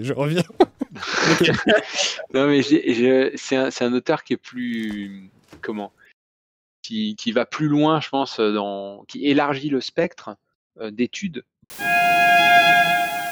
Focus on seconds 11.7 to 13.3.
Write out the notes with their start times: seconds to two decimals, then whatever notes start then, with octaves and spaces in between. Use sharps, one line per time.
11.82 F5 G#5